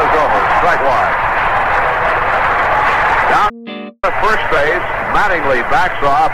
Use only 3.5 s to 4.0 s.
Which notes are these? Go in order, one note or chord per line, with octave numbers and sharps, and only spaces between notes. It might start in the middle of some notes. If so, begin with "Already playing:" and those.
Already playing: A#3
G#3 D4 F#4 D5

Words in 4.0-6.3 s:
at first base, Mattingly backs off,